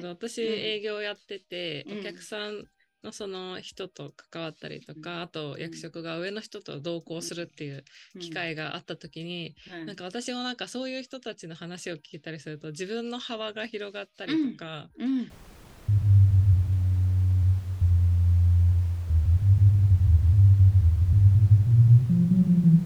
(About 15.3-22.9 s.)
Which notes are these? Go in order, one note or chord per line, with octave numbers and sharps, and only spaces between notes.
G#2
G#2
G2
F#2
F#2
F2
E2
F2
G2
G#2
G2
F2
E2
F2
G#2
G2
F#2
E2
F2
G#2
G2
A2
G#2
A#2
B2
F3
F#3
F3
E3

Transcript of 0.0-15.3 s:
はい、私営業やってて、お客さんのその人と関わったりとか、あと役職が上の人と同行するっていう機会があった時に、なんか私もなんかそういう人たちの話を聞いたりすると自分の幅が広がったりとか、